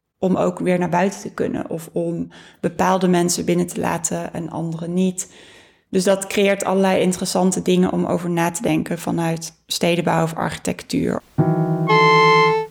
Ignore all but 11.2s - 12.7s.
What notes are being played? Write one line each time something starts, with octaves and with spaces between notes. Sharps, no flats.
D#3 E3 F#3
A4 C6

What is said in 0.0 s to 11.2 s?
om ook weer naar buiten te kunnen of om bepaalde mensen binnen te laten en andere niet. Dus dat creëert allerlei interessante dingen om over na te denken vanuit stedenbouw of architectuur.